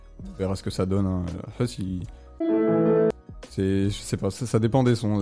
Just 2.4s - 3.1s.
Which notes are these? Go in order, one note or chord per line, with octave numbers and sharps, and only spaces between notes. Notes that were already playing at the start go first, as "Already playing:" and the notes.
Already playing: E4
A3
E3
A3